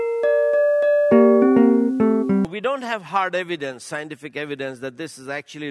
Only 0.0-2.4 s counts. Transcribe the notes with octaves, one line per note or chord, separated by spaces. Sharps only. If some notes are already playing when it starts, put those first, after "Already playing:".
Already playing: A#4
D5
D5
D5
A#3 G4
C4
A#3
C4
A3 G4
G3 C4